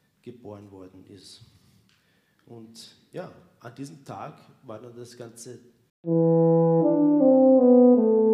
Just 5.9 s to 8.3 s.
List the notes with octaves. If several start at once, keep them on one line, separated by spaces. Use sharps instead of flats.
E3
D4
C4
B3
A3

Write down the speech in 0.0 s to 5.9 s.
geboren worden ist. Und ja, an diesem Tag war dann das ganze